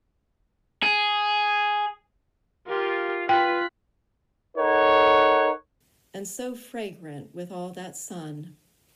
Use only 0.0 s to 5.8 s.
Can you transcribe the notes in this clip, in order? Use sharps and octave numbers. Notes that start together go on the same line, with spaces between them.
G#4
F4 G4 A#4
F4 B4 G5 F#6 B6
D#4 A4 A#4 C#5 F#5